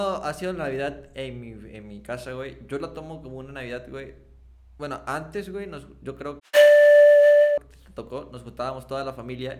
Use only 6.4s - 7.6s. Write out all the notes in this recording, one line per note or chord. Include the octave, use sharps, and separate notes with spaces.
D5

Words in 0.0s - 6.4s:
ha sido la Navidad en mi, en mi casa, güey. Yo lo tomo como una Navidad, güey. Bueno, antes, güey, nos, yo creo